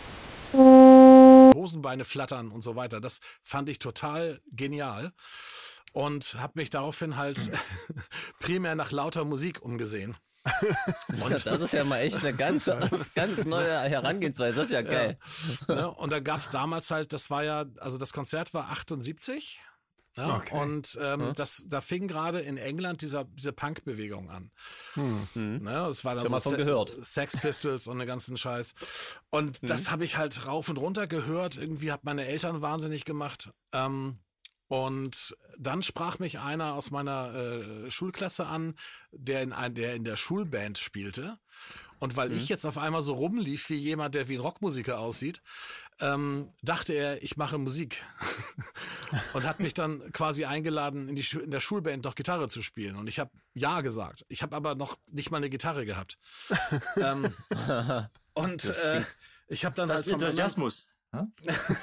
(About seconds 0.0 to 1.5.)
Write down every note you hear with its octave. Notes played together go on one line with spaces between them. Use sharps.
C4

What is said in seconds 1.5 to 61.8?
Hosenbeine flattern und so weiter. Das fand ich total genial und habe mich daraufhin halt primär nach lauter Musik umgesehen. das ist ja mal echt eine ganz, ganz neue Herangehensweise. Das ist ja geil. ne? Und da gab's damals halt, das war ja, also das Konzert war 78. Ja, Okay. Und ähm, das, da fing gerade in England dieser, diese Punk-Bewegung an. Ne, das war dann mal so Se- gehört. Sex Pistols und den ganzen Scheiß. Und das habe ich halt rauf und runter gehört. Irgendwie hat meine Eltern wahnsinnig gemacht. Ähm, Und dann sprach mich einer aus meiner äh, Schulklasse an, der in, ein, der in der Schulband spielte. Und weil mhm. ich jetzt auf einmal so rumlief wie jemand, der wie ein Rockmusiker aussieht, ähm, dachte er, ich mache Musik. und hat mich dann quasi eingeladen, in, die in der Schulband doch Gitarre zu spielen. Und ich habe ja gesagt. Ich habe aber noch nicht mal eine Gitarre gehabt. ähm, und äh, ich habe dann das halt Enthusiasmus.